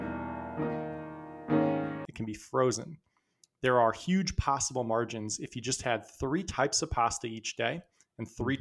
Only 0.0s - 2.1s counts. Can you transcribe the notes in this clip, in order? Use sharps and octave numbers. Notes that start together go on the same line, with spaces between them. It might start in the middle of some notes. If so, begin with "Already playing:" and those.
Already playing: E2 B2 G3 A#3 D#4
D#3 A#3 D#4
G#2 D#3 A#3 C#4 G#4